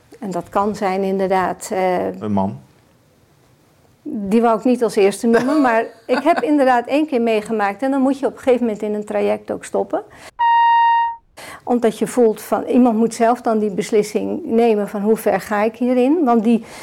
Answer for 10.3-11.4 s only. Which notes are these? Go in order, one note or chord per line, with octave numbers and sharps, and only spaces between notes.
A#5